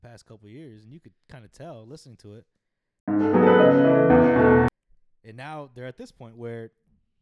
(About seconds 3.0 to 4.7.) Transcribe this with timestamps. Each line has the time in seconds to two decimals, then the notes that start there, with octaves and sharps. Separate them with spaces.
3.08 G#2
3.20 A4
3.33 F#3 B3 G#4
3.43 A4
3.47 B4
3.59 C#3 D#5
3.84 E3 A3
4.10 E2
4.36 B2 A3